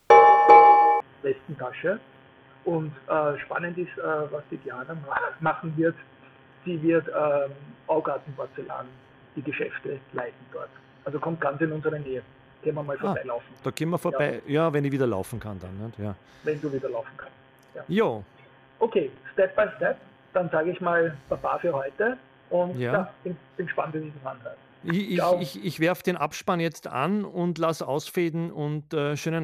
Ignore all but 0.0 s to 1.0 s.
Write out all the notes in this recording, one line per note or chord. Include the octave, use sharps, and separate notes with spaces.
G4 A#4 D#5 G#5 C6
G4 A#4 D#5 G#5 C6